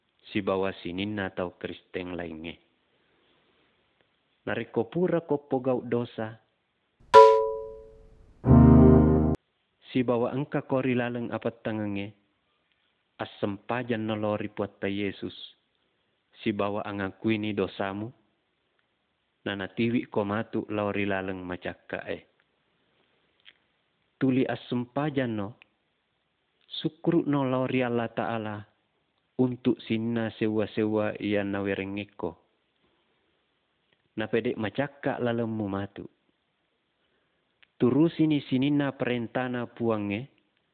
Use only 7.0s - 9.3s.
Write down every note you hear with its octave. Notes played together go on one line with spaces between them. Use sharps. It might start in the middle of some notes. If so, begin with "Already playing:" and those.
A4 C#5 B5
D#2 C3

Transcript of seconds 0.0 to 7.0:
si bawa sinin atau kristeng lainnya. Narik ko pura ko pogau dosa